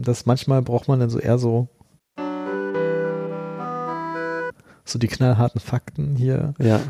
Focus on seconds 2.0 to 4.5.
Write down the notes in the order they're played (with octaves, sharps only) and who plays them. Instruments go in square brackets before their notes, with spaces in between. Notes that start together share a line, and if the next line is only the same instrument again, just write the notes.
[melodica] F#3 [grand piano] D4
[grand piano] G3 [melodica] B4
[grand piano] E3 [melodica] B4
[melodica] G3
G3
B3
E4
B4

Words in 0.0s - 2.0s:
Dass manchmal braucht man dann so eher so